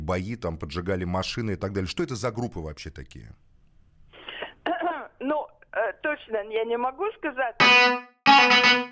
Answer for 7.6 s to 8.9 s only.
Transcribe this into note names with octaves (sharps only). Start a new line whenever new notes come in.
B3
C#4
B3
B3
B3